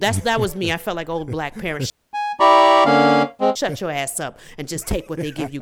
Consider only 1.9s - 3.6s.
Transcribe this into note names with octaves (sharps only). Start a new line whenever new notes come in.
G#5
E4 G4 D5 A#5 B5 C#6
D3 A#3 C#4 F5
G#3 C4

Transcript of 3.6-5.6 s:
Shut your ass up and just take what they give you.